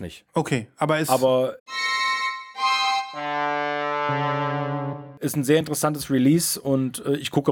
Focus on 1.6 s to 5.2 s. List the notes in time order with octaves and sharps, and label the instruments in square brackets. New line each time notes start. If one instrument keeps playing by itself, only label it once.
[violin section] C6 E6 A#6 C#7
G5 C6 D#6 E6
[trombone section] D3
[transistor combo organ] C#3